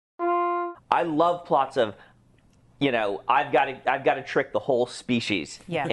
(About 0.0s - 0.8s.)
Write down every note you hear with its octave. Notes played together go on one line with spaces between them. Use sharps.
F4